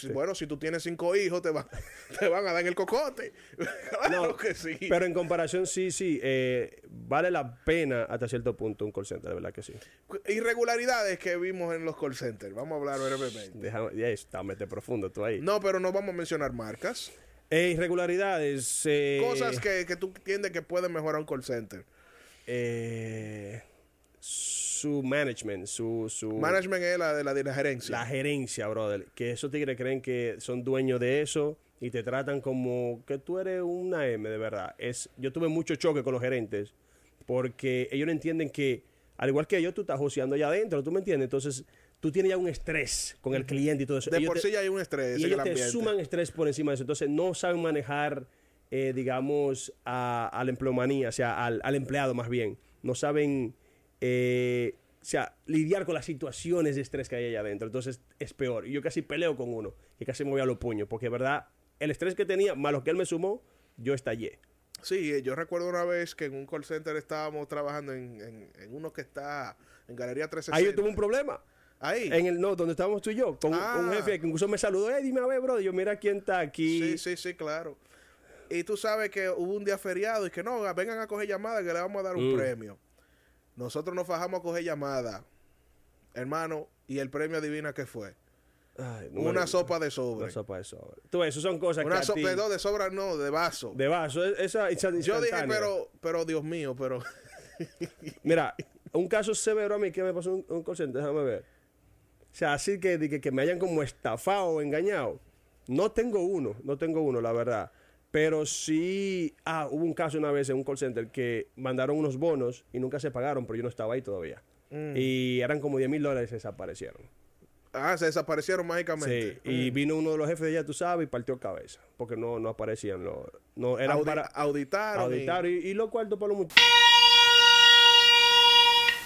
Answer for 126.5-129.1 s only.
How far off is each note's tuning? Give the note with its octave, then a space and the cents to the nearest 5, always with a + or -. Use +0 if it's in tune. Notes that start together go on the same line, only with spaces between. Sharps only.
A#4 +45 A#5 +25